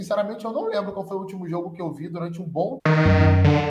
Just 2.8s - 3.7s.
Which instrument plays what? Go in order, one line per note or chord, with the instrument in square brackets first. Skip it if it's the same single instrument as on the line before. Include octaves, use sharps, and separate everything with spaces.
[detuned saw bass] D#3
[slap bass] F#2 F#3
[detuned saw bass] D3